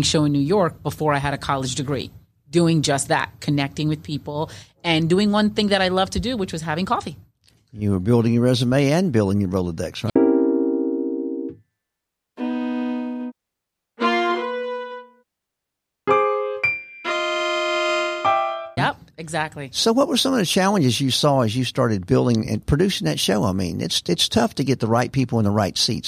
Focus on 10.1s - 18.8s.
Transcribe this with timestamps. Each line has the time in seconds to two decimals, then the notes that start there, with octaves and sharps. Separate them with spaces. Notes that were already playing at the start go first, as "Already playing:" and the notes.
10.15 C4 C#4 E4 G4 A#4
12.37 B3 D#4
13.99 A#3 F4 C6
14.37 B4
16.07 G#4 C5 D6
16.64 D7
17.05 F4 D#5
18.25 E5 G5 D6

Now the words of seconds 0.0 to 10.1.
show in New York before I had a college degree. Doing just that, connecting with people and doing one thing that I love to do, which was having coffee. You were building your resume and building your Rolodex, right?